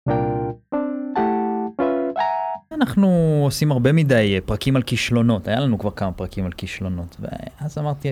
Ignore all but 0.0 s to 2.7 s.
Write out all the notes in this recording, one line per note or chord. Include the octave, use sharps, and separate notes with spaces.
C2 A#2 D4 F4 A#4 G5
C4 D4
A3 E4 G4 F#5 A5
C#4 F4 B4 E5
E5 F#5 G#5 A#5